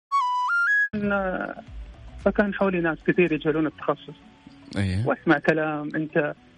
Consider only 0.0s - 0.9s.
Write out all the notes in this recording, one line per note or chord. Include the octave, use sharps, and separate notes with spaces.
C#6
B5
F6
G#6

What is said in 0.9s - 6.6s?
فكان آه، فكان حولي ناس كثير يجهلون التخصص. إيه واسمع كلام أنت